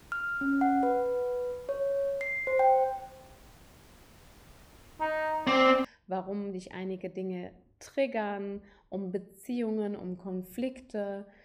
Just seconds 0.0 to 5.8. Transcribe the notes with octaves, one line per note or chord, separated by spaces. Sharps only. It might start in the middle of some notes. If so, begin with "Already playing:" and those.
F6
C#4
F#5
B4
C#5
C7
C5
G5
D#4
C4 D5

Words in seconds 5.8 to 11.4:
warum dich einige Dinge triggern, um Beziehungen, um Konflikte,